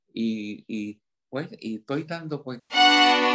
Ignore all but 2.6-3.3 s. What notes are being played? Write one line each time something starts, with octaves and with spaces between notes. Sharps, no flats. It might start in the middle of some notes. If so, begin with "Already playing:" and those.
B3 D4 F#4 F#5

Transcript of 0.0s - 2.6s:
y, y, pues, y estoy dando pues